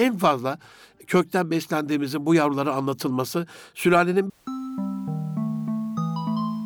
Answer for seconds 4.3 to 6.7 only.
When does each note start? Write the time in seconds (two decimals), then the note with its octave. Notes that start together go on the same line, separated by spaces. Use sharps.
4.47 C4 E6
4.78 G3
5.07 D#3
5.37 A3
5.68 A3
5.97 E3 D#6
6.16 B5
6.27 A3
6.36 C6